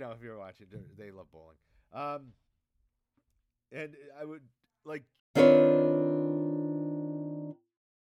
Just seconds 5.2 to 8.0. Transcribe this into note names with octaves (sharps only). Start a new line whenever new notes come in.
D#3 C4 D4 F4 B4 C#5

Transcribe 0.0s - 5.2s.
know if you're watching, they love bowling. Um, and I would like